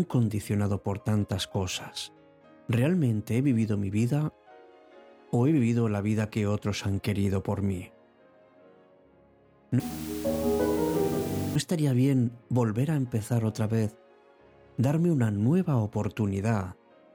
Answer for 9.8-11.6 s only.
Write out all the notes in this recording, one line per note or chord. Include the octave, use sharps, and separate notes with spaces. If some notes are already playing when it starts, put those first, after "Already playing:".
Already playing: D#2 G#3 B3
D#3
G#3
D#2 C#5
B3 G#4
D#3 B4
E3 A#4
G1 G4
G1 G4
G2